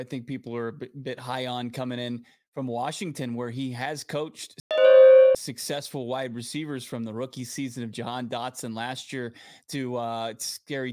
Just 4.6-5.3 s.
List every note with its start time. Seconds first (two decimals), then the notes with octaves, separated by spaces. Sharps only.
4.71 D#5
4.78 C5
4.85 C#5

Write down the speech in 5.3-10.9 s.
successful wide receivers from the rookie season of Jahan Dotson last year to uh, scary